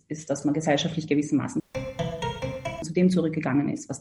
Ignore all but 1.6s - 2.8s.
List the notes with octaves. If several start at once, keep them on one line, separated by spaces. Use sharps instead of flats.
C4
E3
A#4
C4
E4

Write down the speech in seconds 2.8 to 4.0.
zu dem zurückgegangen ist, was